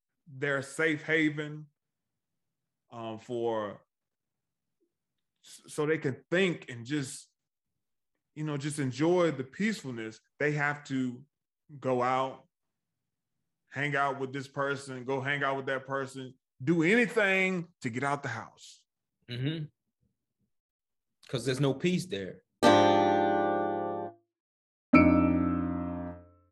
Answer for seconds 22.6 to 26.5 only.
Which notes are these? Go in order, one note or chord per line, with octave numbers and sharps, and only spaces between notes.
G#2 F3 D4 G4
F2 D4 D#4 E6 C#7 D7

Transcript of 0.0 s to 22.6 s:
their safe haven um, for so they can think and just you know just enjoy the peacefulness they have to go out hang out with this person go hang out with that person do anything to get out the house mm-hmm because there's no peace there